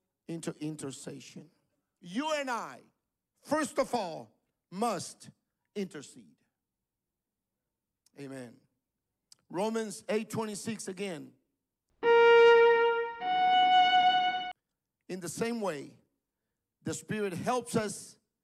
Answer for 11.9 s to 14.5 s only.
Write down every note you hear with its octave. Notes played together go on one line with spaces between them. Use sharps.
A#4
F#5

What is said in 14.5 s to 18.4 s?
In the same way, the Spirit helps us